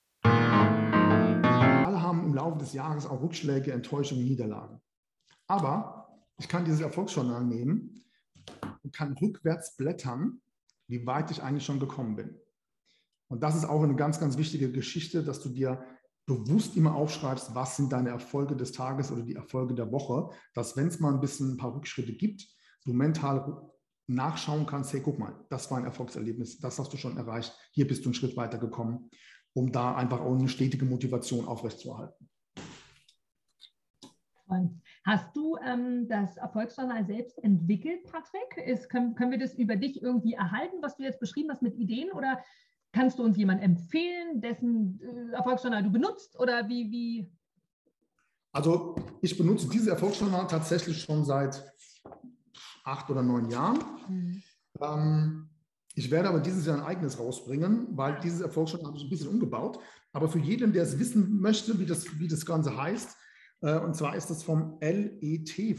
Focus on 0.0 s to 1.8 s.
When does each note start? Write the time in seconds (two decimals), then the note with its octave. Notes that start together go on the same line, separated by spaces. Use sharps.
0.25 A#2 D#3 G#3 B3
0.53 G#2
0.59 A2
0.93 G#2 F3 A#3 D#4
1.10 A2
1.44 B2
1.61 C3 E3 A3 C#4 F4